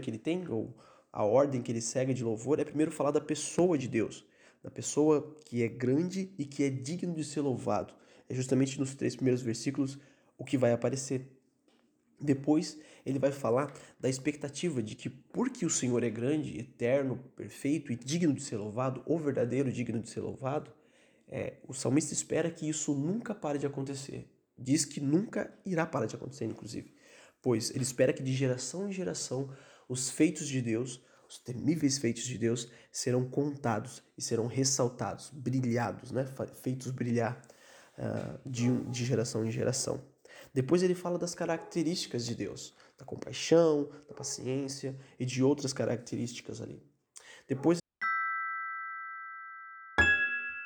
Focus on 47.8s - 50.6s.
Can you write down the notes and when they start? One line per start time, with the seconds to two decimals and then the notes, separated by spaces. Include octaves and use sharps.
48.02 E6 G6 B6
49.98 F6 G#6 E7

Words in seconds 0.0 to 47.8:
que ele tem, ou a ordem que ele segue de louvor, é primeiro falar da pessoa de Deus, da pessoa que é grande e que é digno de ser louvado. É justamente nos três primeiros versículos o que vai aparecer. Depois ele vai falar da expectativa de que, porque o Senhor é grande, eterno, perfeito e digno de ser louvado, ou verdadeiro digno de ser louvado, é, o salmista espera que isso nunca pare de acontecer. Diz que nunca irá parar de acontecer, inclusive pois ele espera que de geração em geração os feitos de Deus, os temíveis feitos de Deus, serão contados e serão ressaltados, brilhados, né? feitos brilhar uh, de, de geração em geração. Depois ele fala das características de Deus, da compaixão, da paciência e de outras características ali. Depois